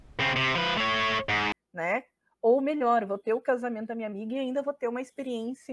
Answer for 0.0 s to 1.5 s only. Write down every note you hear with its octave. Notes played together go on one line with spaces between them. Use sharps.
C#3 C4
C3
F3 B4
A3 C#5
G#2